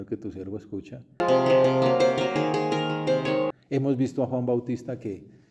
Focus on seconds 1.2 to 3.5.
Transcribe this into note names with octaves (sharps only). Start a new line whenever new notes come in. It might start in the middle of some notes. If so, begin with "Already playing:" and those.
Already playing: F3 G#3 F4
C3
F3 G#3
C3
F#3 A#3
C3 C5
F#3 A#3 A#4
D#3 G#4
G#3 G#4
D#3 A#4
G#3
C3 C5
D#3 G#3 C#5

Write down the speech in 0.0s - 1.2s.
que tu siervo escucha.